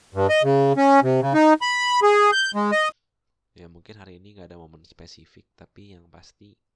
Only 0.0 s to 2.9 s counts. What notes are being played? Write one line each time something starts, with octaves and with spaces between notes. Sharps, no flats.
G2
D#5
C#3
C#4
C3
C#3
D#4
B5
G#4
G6
G#3
D#5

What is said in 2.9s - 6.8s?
Ya mungkin hari ini gak ada momen spesifik tapi yang pasti